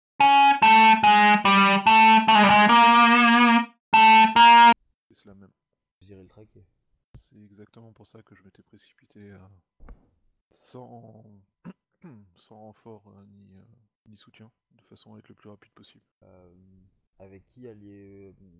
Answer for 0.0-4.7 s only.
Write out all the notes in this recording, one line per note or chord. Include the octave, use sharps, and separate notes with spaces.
C#4
A3
G#3
G3
A3
A3
G#3
G3
G#3
A#3
A3
A#3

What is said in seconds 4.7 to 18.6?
C'est cela même. Vous irez le traquer. C'est exactement pour ça que je m'étais précipité sans... sans renfort euh, ni, euh, ni soutien, de façon à être le plus rapide possible. Euh, avec qui alliez